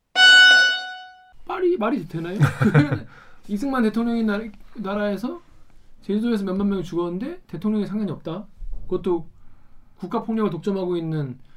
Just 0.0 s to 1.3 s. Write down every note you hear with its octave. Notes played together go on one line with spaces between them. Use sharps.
F#5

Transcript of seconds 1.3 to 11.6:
말이 말이 되나요? 이승만 대통령이 나, 나라에서 제주도에서 몇만 명이 죽었는데 대통령이 상관이 없다. 그것도 국가 폭력을 독점하고 있는